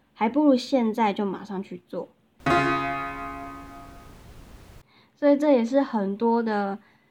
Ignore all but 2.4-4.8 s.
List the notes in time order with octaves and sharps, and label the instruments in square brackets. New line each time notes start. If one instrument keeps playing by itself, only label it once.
[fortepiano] C#3 F4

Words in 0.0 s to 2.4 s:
还不如现在就马上去做。